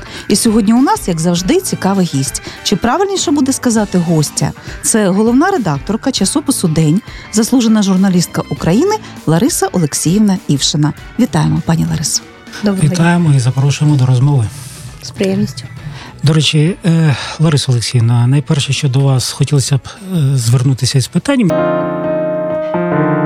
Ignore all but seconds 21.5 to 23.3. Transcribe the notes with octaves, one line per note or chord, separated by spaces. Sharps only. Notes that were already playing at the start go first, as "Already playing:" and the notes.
Already playing: D3 F3 C4 D#4
F4
D#4
D#4
D#4
F3
D3
D#3